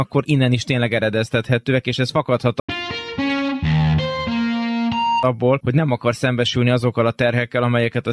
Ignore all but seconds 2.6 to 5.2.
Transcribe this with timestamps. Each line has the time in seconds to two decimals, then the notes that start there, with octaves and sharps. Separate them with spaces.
2.70 F4
2.91 A#4
3.18 C#4
3.63 D#2
3.99 C5
4.28 A#3
4.92 A#5